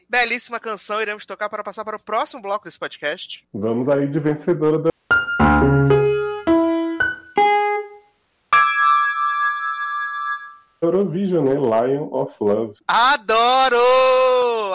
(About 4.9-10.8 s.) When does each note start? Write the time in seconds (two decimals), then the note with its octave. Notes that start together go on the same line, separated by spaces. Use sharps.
5.11 F6
5.40 D2
5.62 C#3
5.90 G#4
6.47 E4
7.00 F#6
7.38 G#4
8.53 D6 E6 G#6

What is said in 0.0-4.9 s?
belíssima canção iremos tocar para passar para o próximo bloco desse podcast. Vamos aí de vencedora da